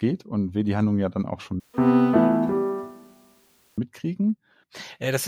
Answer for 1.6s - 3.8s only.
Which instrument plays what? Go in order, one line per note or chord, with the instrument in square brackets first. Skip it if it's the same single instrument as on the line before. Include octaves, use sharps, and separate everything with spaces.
[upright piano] C3 [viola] B3
[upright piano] E3 A3
G3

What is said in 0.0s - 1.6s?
geht und will die Handlung ja dann auch schon